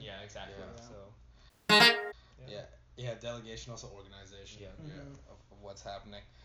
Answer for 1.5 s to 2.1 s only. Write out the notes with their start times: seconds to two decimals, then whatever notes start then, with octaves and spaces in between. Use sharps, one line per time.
1.69 G#3
1.80 A#3